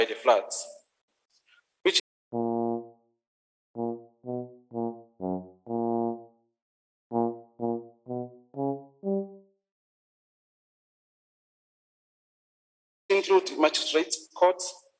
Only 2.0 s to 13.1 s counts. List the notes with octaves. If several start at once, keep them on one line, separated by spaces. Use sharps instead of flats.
A#2
A#2
B2
A#2
F#2
A#2
A#2
A#2
B2
C#3
G3